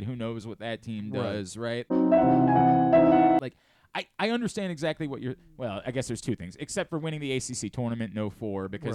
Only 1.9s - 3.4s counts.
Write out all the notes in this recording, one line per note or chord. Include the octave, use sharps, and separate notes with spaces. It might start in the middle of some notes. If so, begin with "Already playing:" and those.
Already playing: F#3 C4 D#4
E5
C3 E3 C4 D#4 F#5
G#5
E3 C4 E4 F#5
E3 C4 D#4 E5
F#5